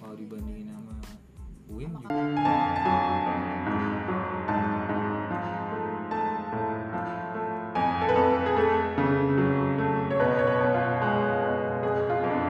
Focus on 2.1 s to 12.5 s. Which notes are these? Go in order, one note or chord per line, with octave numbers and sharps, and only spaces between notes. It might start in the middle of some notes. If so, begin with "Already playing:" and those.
Already playing: D3 F5
G#5
F2 A5
A5
F#3 G#5
F2
G#2
F#3
G#2 A5
G#2
F3
A3
A3 A5
A2
F3
A3
F2 G#5
A4
B4
F2 A4
G#4
A3 A4
C#3
F#3
A3
C#5
B2 B4
C#5
B4
B2
F4
G#3
B2
F2 G#4
F4
F2
D4